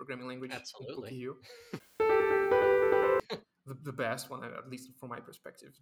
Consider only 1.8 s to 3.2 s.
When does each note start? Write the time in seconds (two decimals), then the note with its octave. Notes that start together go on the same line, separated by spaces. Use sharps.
2.00 A4
2.09 G4
2.20 A4
2.31 G4
2.51 G4 B4
2.62 G4 B4
2.82 A4
2.92 G4 B4
3.02 A4 C5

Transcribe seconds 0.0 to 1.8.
programming language Absolutely. in